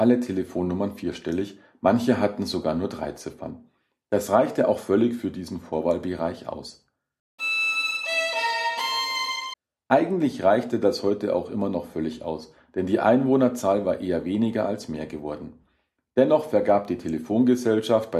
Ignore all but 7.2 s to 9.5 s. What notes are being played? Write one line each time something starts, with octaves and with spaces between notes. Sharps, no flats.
E6
E5
A#4 A#5
C6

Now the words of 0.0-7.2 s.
alle Telefonnummern vierstellig, manche hatten sogar nur drei Ziffern. Das reichte auch völlig für diesen Vorwahlbereich aus.